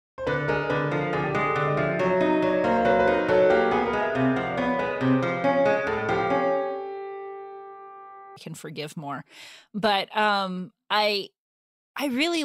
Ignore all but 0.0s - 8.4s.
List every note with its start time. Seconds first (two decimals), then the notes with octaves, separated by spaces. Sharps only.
0.18 C5
0.27 D3 B4
0.48 G#3 A#4
0.70 D3 B4
0.91 F3 A4
1.13 D3 G#4
1.24 G4
1.34 G#3 G#4
1.45 A4
1.55 D3 D5
1.67 D#5
1.77 F3 E5
1.99 F#3 E5
2.20 D#4 D#5
2.42 F#3 D5
2.53 C#5
2.64 A#3 C5
2.74 C5
2.85 F#3 B4
2.92 C5
2.99 B4
3.07 D#4 A#4
3.28 F#3 A4
3.50 A#3 G4
3.71 B3 G#4
3.86 A#4
3.93 G#3
4.00 E5
4.15 C3 F5
4.36 F3 F#5
4.51 D5
4.57 B3 C#5
4.79 G#3 B4
5.01 C3 C5
5.22 F3
5.44 C#4
5.65 G#3
5.87 A2 A4
6.09 F3 G4
6.30 C#4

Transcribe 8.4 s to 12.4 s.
can forgive more. But um, I I really